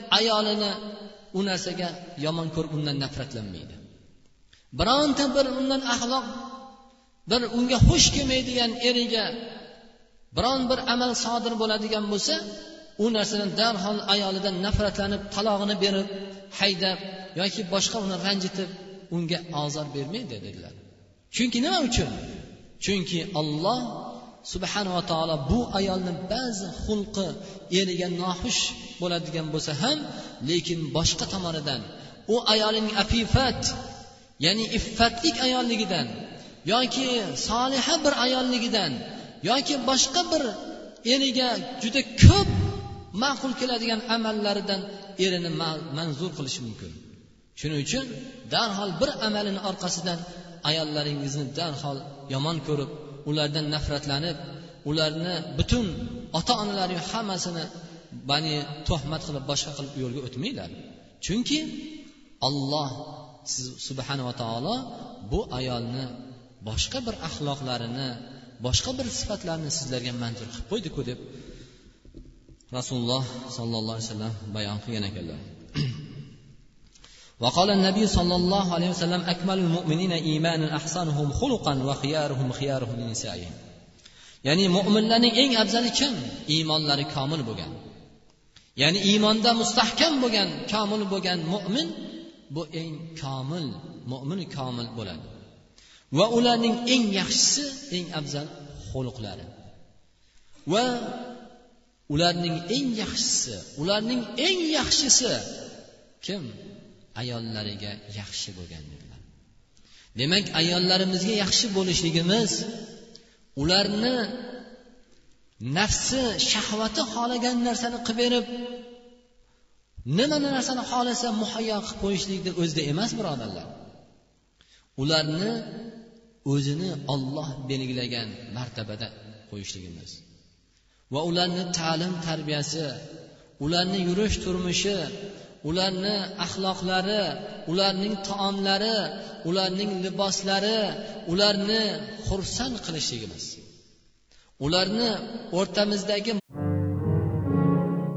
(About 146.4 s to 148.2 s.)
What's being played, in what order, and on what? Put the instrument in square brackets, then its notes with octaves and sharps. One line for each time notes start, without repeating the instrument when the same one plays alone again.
[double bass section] G1 G2 D3 F3
D2 G2 A#2 D#3 E3 G#3
D3 D#3 F3 G#3 C#4